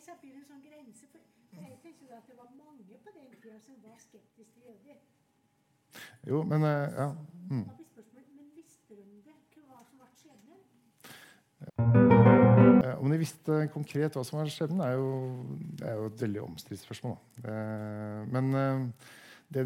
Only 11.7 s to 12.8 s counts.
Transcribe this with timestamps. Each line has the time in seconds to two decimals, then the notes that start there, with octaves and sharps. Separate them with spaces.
11.79 A#2
11.95 G3 B3
12.10 A#2 A#4
12.25 G3 B3 C5
12.42 A#2
12.57 G3 B3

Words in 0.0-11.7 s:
så blir det en sånn grense. For jeg tenkte at det var mange på den tida som var skeptiske til jøder. jo, men uh, ja. Mm. Da blir spørsmålet, Men visste de det? Hva som ble skjebnen? Eh,